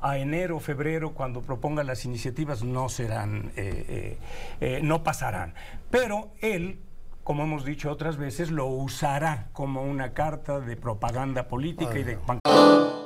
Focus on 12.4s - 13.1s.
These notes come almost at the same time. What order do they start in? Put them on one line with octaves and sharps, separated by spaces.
D3 C4 G#3 E3 D4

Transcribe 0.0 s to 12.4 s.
enero, febrero, cuando proponga las iniciativas, no serán, eh, eh, eh, no pasarán. Pero él como hemos dicho otras veces, lo usará como una carta de propaganda política y de,